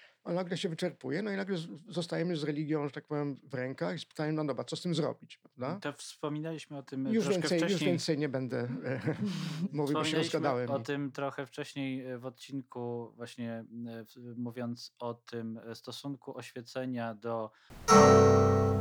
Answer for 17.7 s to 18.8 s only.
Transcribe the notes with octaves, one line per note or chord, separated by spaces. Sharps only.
G2 C3 A3 F#4 A4 A#4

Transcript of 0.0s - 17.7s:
on nagle się wyczerpuje, no i nagle zostajemy z religią, że tak powiem, w rękach i z pytaniem, no dobra, co z tym zrobić, prawda? To wspominaliśmy o tym już troszkę więcej, wcześniej. Już więcej nie będę e, mówił, bo się rozgadałem. o tym trochę wcześniej w odcinku, właśnie mówiąc o tym stosunku oświecenia do